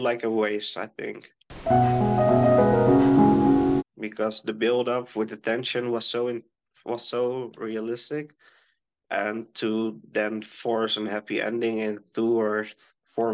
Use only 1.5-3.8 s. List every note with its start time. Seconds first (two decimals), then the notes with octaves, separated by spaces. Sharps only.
1.66 E5
1.70 B2 F#5
2.00 G#3
2.18 D#5
2.29 B2 E5
2.43 D#5
2.58 G#3 B4
2.73 A#4
2.87 C#3 F#4
3.17 E3 G#3
3.45 C#3 F#4